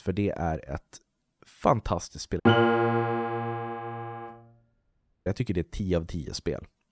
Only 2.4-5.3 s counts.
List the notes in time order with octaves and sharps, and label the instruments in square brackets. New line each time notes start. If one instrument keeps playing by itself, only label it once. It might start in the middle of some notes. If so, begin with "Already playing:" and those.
[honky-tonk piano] A#2 F6 F#7